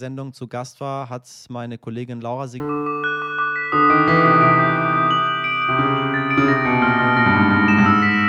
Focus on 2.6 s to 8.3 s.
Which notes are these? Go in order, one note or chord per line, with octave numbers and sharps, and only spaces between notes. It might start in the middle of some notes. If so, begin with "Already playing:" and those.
Already playing: D3
D6
D6
F#6
D6
D6
B6
D3 D#6
D#3 D7
E3 B6
C3 B6
C3 D7
G6
B6
G6
F#7
F#7
D7
D7
C3
C#3 D7
F#7
A6
D7
C#3
C3 A#6
B2 C#7
A#2 F6
B2 F6
A#2 A#6
G2
G#2 C#7
G#2 F6
G#2 E7
G2
G#2 E6
B6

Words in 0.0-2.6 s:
Sendung zu Gast war, hat meine Kollegin Laura sie